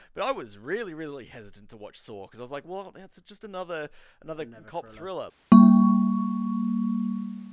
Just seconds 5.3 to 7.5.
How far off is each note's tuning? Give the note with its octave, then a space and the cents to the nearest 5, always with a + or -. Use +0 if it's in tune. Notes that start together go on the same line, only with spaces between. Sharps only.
G3 +0 A#3 +0 C#6 +10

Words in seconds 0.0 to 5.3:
But I was really, really hesitant to watch Saw because I was like, well, it's just another another Another cop thriller. thriller.